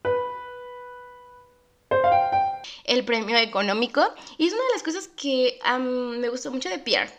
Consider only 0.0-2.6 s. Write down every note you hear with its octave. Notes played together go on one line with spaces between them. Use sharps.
B4
C5
F5
G5
G5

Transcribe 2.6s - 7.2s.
el premio económico. Y es una de las cosas que me gustó mucho de Pierre.